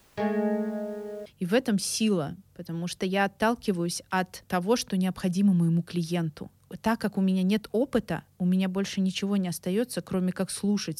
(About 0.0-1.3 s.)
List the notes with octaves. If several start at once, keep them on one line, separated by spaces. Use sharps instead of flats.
G#3 A3